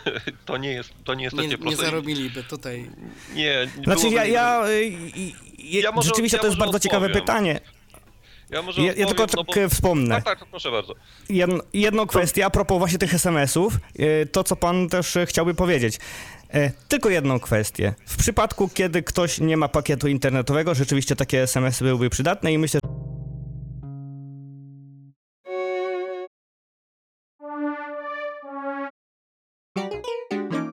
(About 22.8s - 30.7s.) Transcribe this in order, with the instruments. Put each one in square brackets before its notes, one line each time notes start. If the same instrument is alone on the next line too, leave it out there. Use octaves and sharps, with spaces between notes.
[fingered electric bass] A#1 C3 D#3
C#3
[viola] F#4 C#5
[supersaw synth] D4
D5
C#4
[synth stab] F#3 G3 F#4 G4 D5
B1 G#4
A#4 B4
G#3 D4 F#4 G4
E3 F3 A#3 C#4 D#4 D6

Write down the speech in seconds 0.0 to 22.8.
to nie jest, to nie jest nie, takie proste. Nie zarobiliby tutaj. Nie, Znaczy ja, ja, ja, ja może, rzeczywiście ja to jest bardzo odpowiem. ciekawe pytanie. Ja, może ja, ja tylko tak no bo... wspomnę. Tak, tak, proszę bardzo. Jedno, jedną kwestię a propos właśnie tych SMS-ów, y, to co pan też chciałby powiedzieć. E, tylko jedną kwestię. W przypadku, kiedy ktoś nie ma pakietu internetowego, rzeczywiście takie SMS-y byłyby przydatne i myślę,